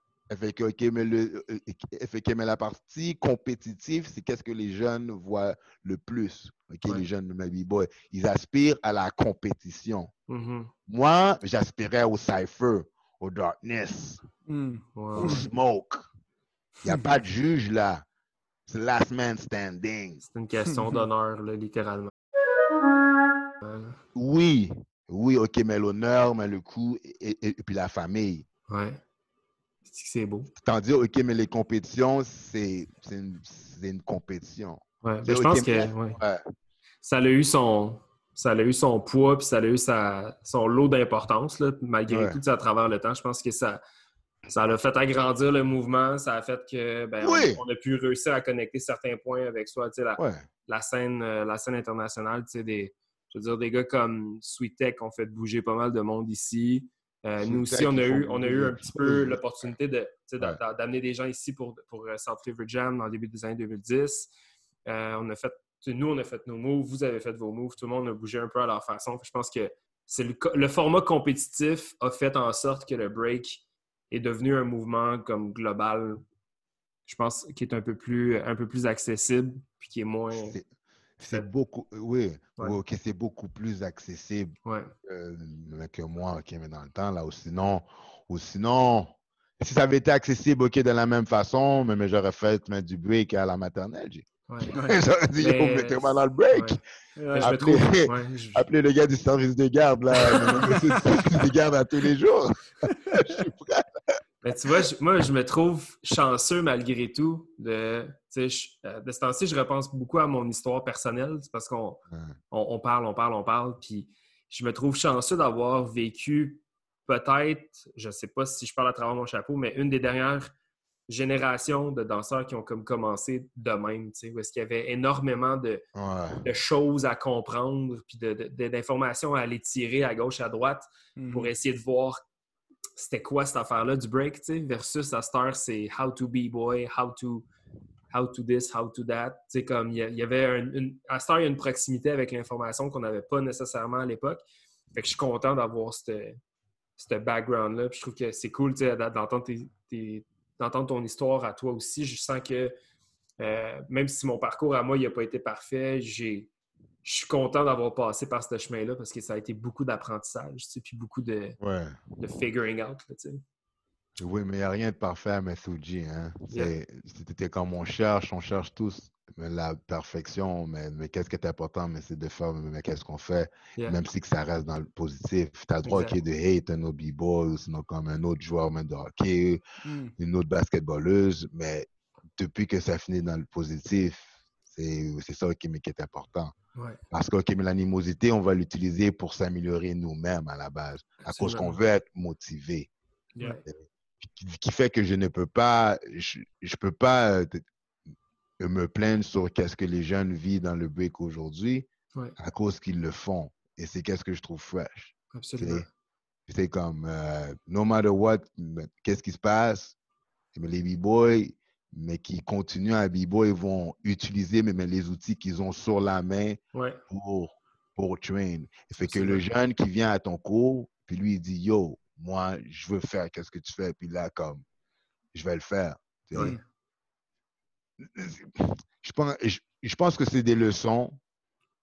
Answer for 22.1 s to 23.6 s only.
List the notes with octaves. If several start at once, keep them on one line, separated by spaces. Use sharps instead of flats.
C#5
B4
D#5
D#4
C#4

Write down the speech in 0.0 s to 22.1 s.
Fait que, ok, mais, le, euh, fait que, mais la partie compétitive, c'est qu'est-ce que les jeunes voient le plus. ok, Ouais. Les jeunes, mes b-boys, ils aspirent à la compétition. Mhm. Moi, j'aspirais au cypher, au darkness, au smoke. Il n'y a pas de juge là. C'est last man standing. C'est une question d'honneur, littéralement.